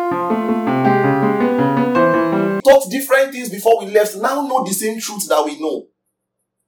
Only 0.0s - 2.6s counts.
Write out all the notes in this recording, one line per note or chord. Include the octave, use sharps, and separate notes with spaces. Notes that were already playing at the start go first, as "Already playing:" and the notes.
Already playing: F4
F3
A3
A3
C3
G#3 G4
C#3
G#3
B3
C#3
B3
E3 C5
E3
G3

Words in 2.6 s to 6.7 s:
taught different things before we left now know the same truth that we know.